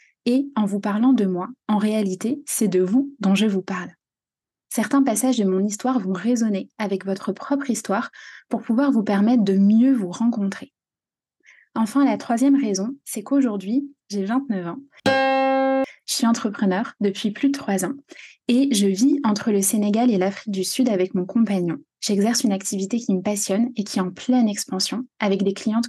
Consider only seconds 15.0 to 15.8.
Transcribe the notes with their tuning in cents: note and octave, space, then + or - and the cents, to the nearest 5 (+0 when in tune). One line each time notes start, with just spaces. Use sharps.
C4 +35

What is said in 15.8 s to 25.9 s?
je suis entrepreneur depuis plus de trois ans et je vis entre le Sénégal et l'Afrique du Sud avec mon compagnon. J'exerce une activité qui me passionne et qui est en pleine expansion avec des clientes